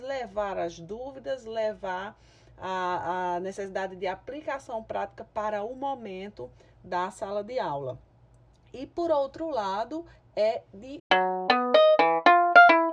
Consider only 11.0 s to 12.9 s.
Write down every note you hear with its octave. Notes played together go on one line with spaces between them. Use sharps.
F#3
B3
D#5
E3
F4
F5
E4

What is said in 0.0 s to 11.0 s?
levar as dúvidas, levar a, a necessidade de aplicação prática para o momento da sala de aula. E por outro lado, é de